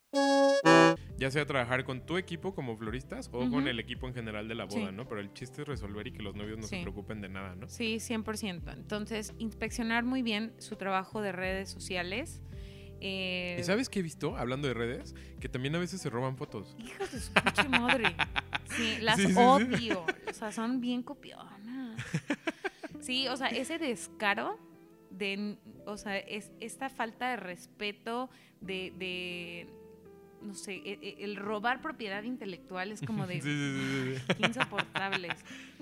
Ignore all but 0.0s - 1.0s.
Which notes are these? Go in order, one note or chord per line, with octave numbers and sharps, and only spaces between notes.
C#4 C#5
C3 E3 C#5